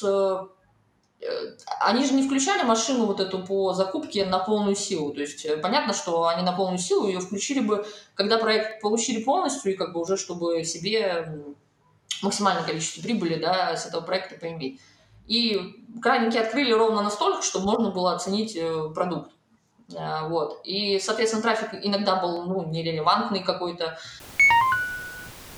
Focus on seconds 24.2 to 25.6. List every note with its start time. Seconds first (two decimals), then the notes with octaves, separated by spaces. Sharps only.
24.40 C#7
24.50 A#5
24.61 C6
24.72 F#6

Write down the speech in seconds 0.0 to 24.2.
Э, они же не включали машину вот эту по закупке на полную силу. То есть э, понятно, что они на полную силу ее включили бы, когда проект получили полностью, и как бы уже чтобы себе максимальное количество прибыли да, с этого проекта поиметь. И краники открыли ровно настолько, чтобы можно было оценить э, продукт. Вот. И, соответственно, трафик иногда был ну, нерелевантный какой-то,